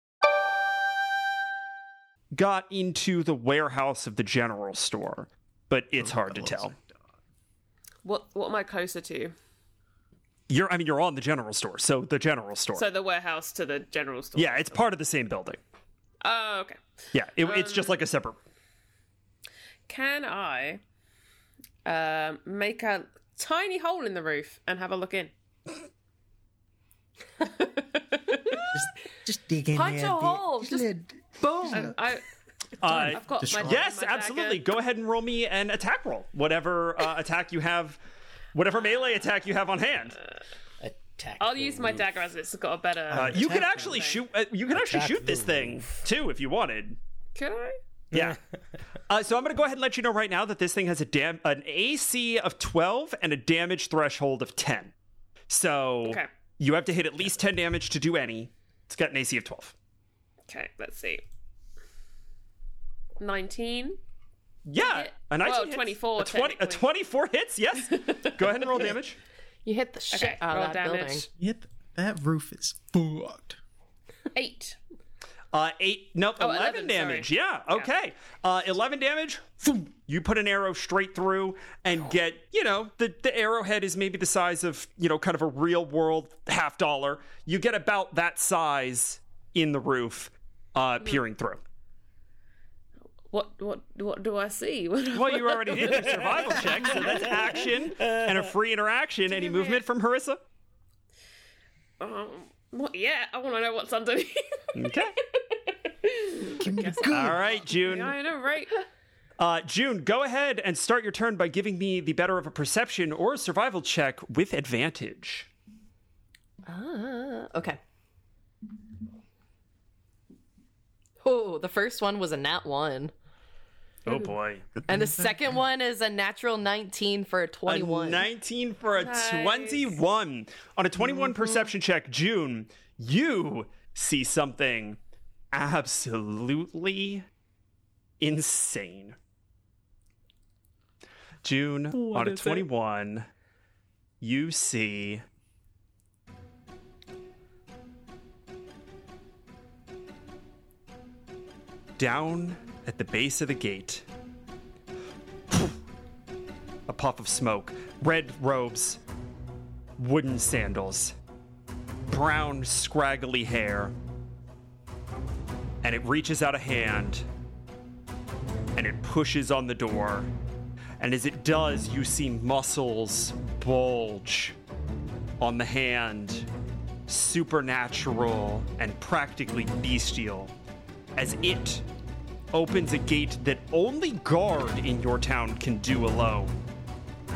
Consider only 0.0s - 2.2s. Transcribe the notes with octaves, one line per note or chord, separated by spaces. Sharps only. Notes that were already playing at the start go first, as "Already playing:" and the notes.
D5 G5 A5 D6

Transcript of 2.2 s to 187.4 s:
got into the warehouse of the general store. But it's oh, hard to tell. what, what am I closer to? You're I mean you're on the general store, so the general store. So the warehouse to the general store. yeah, it's part of the same building. Oh, okay. Yeah, it, it's just um, like a separate Can I um, make a tiny hole in the roof and have a look in? Just dig in Punch there. a dig- hole, just just- let- boom. I, Uh, I've got my yes, my absolutely. dagger. Go ahead and roll me an attack roll. Whatever uh, attack you have, whatever melee attack you have on hand. Attack I'll use my roof. dagger as it's got a better. Uh, you could actually Okay. shoot. Uh, you could actually shoot this the thing too if you wanted. Can I? Yeah. uh, so I'm going to go ahead and let you know right now that this thing has a dam- an AC of 12 and a damage threshold of 10. So Okay. you have to hit at least 10 damage to do any. It's got an AC of 12. Okay, let's see. 19. Yeah, a 19 Well, hits. 24 A, 20, a 24 hits. Yes. go ahead and roll damage. You hit the shit Okay, out of that damage. building. Yet that roof is fucked. 8. Uh, eight, nope, Oh, 11, 11, damage. sorry. Yeah, okay. Uh, 11 damage. You put an arrow straight through and get, you know, the, the arrowhead is maybe the size of, you know, kind of a real world half dollar. You get about that size in the roof, uh, peering through. What what what do I see? Well, you already did your survival check, so that's action and a free interaction. Any movement from Harissa? um, what, yeah, I want to know what's underneath. Okay. Give me the. All right, June. I know, right? Uh, June, go ahead and start your turn by giving me the better of a perception or a survival check with advantage. Okay. Oh, the first one was a nat one. Oh boy. And the second one is a natural 19 for a A 21. 19 for a Nice. 21. On a 21 mm-hmm. perception check, June, you see something absolutely insane. June, on a is it? 21, you see down at the base of the gate a puff of smoke, red robes, wooden sandals, brown, scraggly hair, and it reaches out a hand and it pushes on the door. And as it does, you see muscles bulge on the hand, supernatural and practically bestial, as it opens a gate that only guard in your town can do alone.